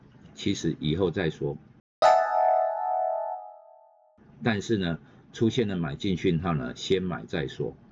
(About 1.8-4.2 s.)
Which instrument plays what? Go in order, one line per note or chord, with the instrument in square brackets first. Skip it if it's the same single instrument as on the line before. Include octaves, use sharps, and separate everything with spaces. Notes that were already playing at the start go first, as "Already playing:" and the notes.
[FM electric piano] D#5 E5 F#5 G#5 A5